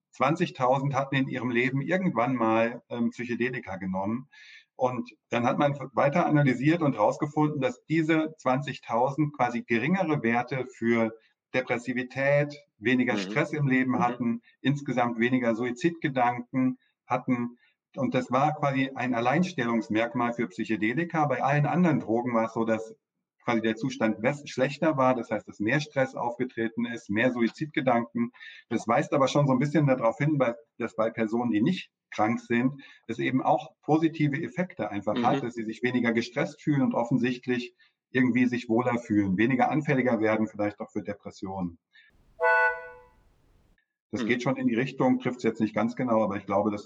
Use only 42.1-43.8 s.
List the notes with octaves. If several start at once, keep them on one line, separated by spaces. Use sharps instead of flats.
B4 E5 A5 C#6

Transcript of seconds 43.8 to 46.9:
Das mhm. geht schon in die Richtung, trifft es jetzt nicht ganz genau, aber ich glaube, das